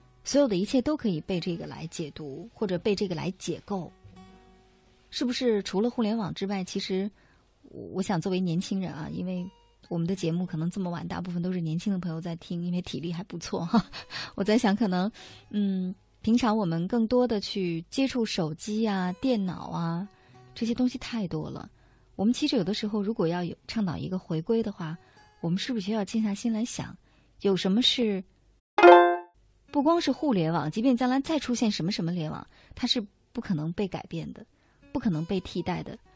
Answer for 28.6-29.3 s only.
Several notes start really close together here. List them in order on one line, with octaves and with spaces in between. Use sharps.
G#4 F4 C5 A5